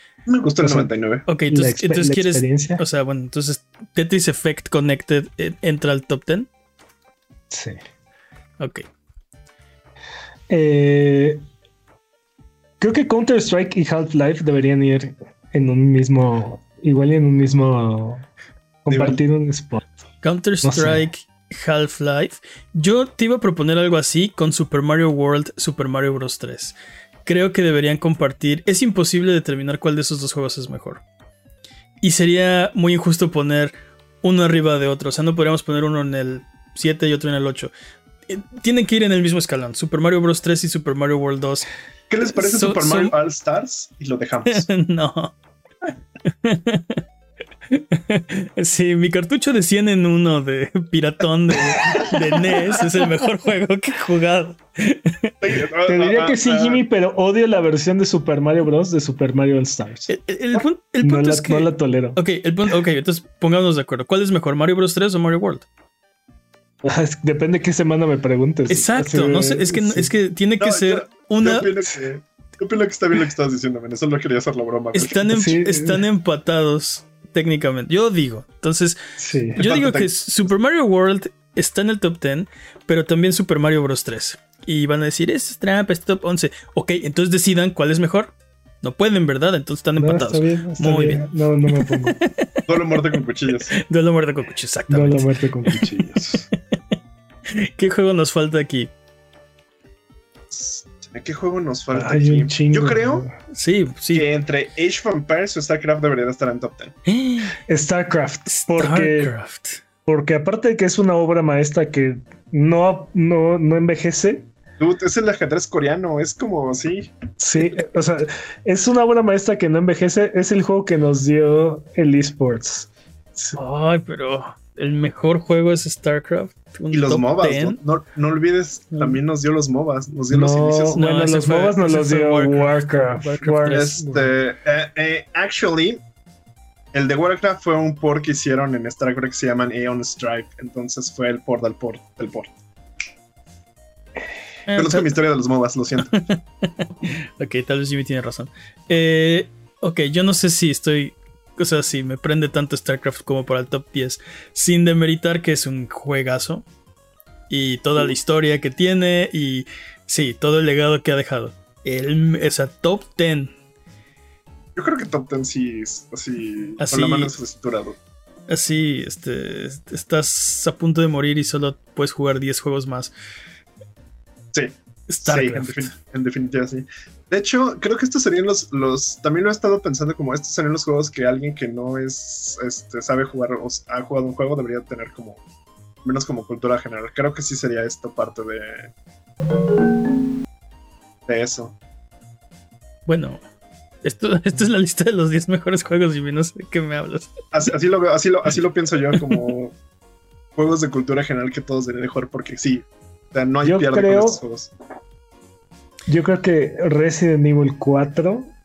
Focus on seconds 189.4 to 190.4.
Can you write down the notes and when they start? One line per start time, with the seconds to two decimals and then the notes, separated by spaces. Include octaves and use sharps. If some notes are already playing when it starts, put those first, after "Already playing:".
Already playing: D#3
189.50 F3 A#4
189.68 G#4
189.78 A#3
190.05 C4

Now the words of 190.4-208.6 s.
De eso. Bueno, esto, esto es la lista de los 10 mejores juegos. No sé de qué me hablas. Así, así lo veo, así lo, así lo pienso yo como juegos de cultura general que todos deberían de jugar porque sí. O sea, no hay Yo pierde creo- con estos juegos. Yo creo que Resident Evil 4